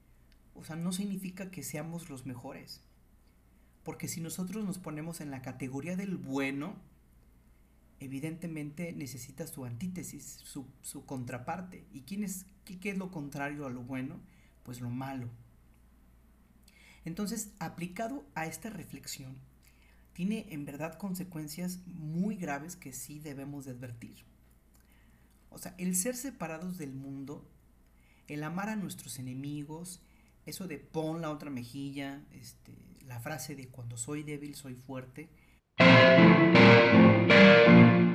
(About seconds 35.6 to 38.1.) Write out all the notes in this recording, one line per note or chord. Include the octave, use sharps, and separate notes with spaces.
A#2 F3 C4 C5 E5
D3 F3 A3 E4
A#2 G3 C4 F4 A#4 D5
A2 F3 C4
A2 E3 G3 A#4 D5
A#2 F3 A#3 F4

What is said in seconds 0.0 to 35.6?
o sea, no significa que seamos los mejores. Porque si nosotros nos ponemos en la categoría del bueno, evidentemente necesita su antítesis, su, contraparte. ¿Y quién es, qué, es lo contrario a lo bueno? Pues lo malo. Entonces, aplicado a esta reflexión, tiene en verdad consecuencias muy graves que sí debemos de advertir. O sea, el ser separados del mundo, el amar a nuestros enemigos, eso de pon la otra mejilla, este, la frase de cuando soy débil soy fuerte,